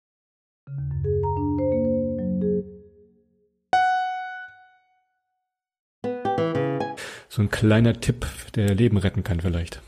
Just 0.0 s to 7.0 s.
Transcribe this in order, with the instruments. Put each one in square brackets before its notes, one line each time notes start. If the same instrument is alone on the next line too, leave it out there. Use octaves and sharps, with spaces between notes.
[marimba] C#3
D#2
F#2
G#4
A#5
D4
C5
A#3
C5
F#3
G#4
[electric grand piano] F#5
[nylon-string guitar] B3
G4
E3
C#3
G#5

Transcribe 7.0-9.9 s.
so ein kleiner Tipp, der Leben retten kann vielleicht.